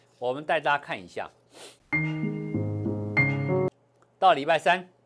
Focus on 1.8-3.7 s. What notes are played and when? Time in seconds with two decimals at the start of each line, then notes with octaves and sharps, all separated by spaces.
1.93 D#3 C7
2.23 G#3
2.54 G#2
2.85 G#2
3.17 C#3 C7
3.49 F#3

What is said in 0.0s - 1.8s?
我们带大家看一下，